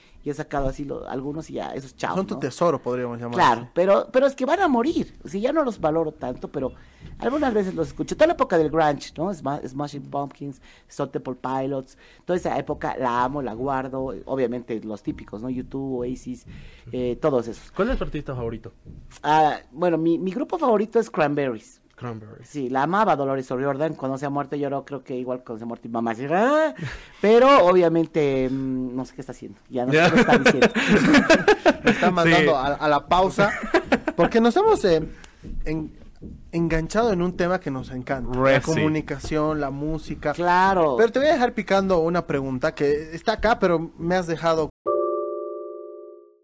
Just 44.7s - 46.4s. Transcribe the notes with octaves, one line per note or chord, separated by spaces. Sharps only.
F4 F#4 G#4 C5 D5 D6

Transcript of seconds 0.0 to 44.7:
y he sacado así lo- algunos y ya, esos chavos. Son tu tesoro, podríamos llamar. Claro, pero, pero es que van a morir. O sea, ya no los valoro tanto, pero algunas veces los escucho. Toda la época del grunge, ¿no? Sma- Smashing Pumpkins, Stone Temple Pilots, toda esa época la amo, la guardo. Obviamente los típicos, ¿no? YouTube, Oasis, eh, todos esos. ¿Cuál es tu artista favorito? Ah, bueno, mi, mi grupo favorito es Cranberries. Cranberries. Sí, la amaba Dolores O'Riordan. Cuando se ha muerto lloró, creo que igual cuando se ha muerto mi mamá. así, "Ah", Pero obviamente, mm, no sé qué está haciendo. Ya no sé qué está diciendo. Me está mandando Sí. a, a la pausa. Porque nos hemos eh, en- enganchado en un tema que nos encanta. Re, la sí. comunicación, la música. Claro. Pero te voy a dejar picando una pregunta que está acá, pero me has dejado